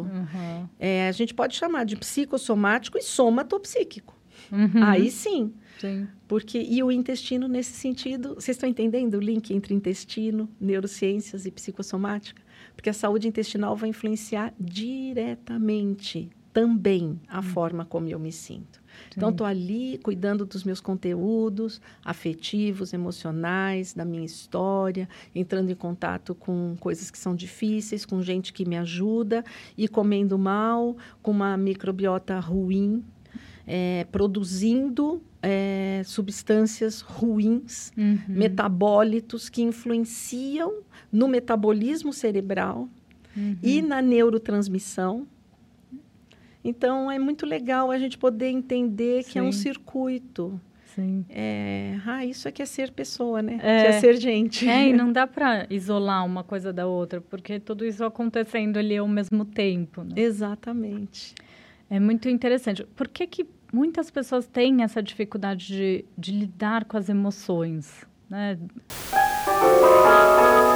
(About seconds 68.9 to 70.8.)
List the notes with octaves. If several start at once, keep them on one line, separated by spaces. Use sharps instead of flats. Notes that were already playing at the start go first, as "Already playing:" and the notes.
G5 G#5
G4 D5
F3 D4 F#4 A4
C5 D#5 E5 B5
A#3 C#4 G#4 A4
B3 G#4 A4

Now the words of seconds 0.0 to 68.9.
Uhum. É, a gente pode chamar de psicossomático e somatopsíquico. Uhum. Aí sim. Sim. Porque, e o intestino, nesse sentido, vocês estão entendendo o link entre intestino, neurociências e psicossomática? Porque a saúde intestinal vai influenciar diretamente também a hum. forma como eu me sinto. Sim. Então, estou ali cuidando dos meus conteúdos afetivos, emocionais, da minha história, entrando em contato com coisas que são difíceis, com gente que me ajuda e comendo mal, com uma microbiota ruim, é, produzindo é, substâncias ruins, uhum. metabólitos que influenciam no metabolismo cerebral uhum. e na neurotransmissão então, é muito legal a gente poder entender Sim. que é um circuito. Sim. É, ah, isso é que é ser pessoa, né? É, que é ser gente. É, e não dá para isolar uma coisa da outra, porque tudo isso acontecendo ali ao mesmo tempo. Né? Exatamente. É muito interessante. Por que, que muitas pessoas têm essa dificuldade de, de lidar com as emoções? Né?